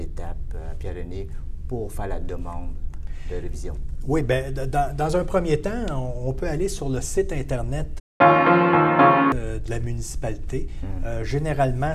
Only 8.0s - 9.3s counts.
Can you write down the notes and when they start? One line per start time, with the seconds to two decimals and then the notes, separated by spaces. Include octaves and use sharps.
8.20 D#2 C#4 F4
8.46 F3
8.73 D#2
8.99 C#3 C#4 F4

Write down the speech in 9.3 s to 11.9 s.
euh, de la municipalité. Mmh. généralement,